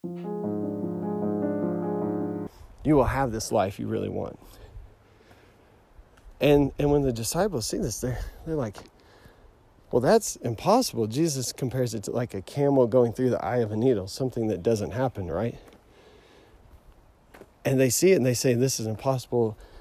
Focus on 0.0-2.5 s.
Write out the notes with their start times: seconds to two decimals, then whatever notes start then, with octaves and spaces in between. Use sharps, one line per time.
0.04 F3
0.24 G#3
0.44 G#2
0.63 D4
0.83 F3
1.02 G#3
1.22 G#2
1.42 D4
1.62 F3
1.82 G#3
2.02 G#2
2.21 D4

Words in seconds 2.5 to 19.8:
You will have this life you really want. And and when the disciples see this, they're they're like, well, that's impossible. Jesus compares it to like a camel going through the eye of a needle, something that doesn't happen, right? And they see it and they say, This is impossible.